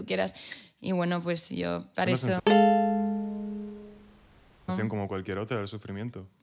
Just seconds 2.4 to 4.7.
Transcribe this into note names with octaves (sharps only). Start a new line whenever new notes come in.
G#3 A4 F5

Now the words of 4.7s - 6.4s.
sensación como cualquier otra, el sufrimiento.